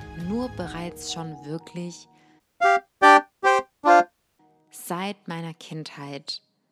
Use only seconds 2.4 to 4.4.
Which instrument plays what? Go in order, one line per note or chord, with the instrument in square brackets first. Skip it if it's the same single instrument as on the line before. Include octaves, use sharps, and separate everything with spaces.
[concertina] G4 F5
D4 G4 D5 G5
G4 C5 G5
D4 F4 C5 F5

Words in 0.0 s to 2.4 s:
nur bereits schon wirklich